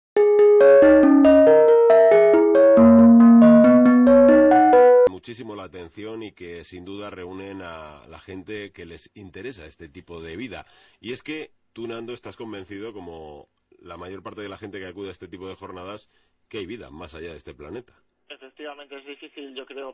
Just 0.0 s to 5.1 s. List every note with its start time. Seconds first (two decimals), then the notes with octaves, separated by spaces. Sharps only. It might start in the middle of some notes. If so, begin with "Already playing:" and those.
0.17 G#4
0.39 G#4
0.61 C#5
0.82 D#4
1.03 C#4
1.25 D#5
1.47 A#4
1.68 A#4
1.90 E5
2.11 G#4
2.34 E4
2.55 C#5
2.77 A#3
2.99 A#3
3.20 A#3
3.42 D#5
3.64 B3
3.86 B3
4.07 C#5
4.29 D#4
4.51 F#5
4.73 B4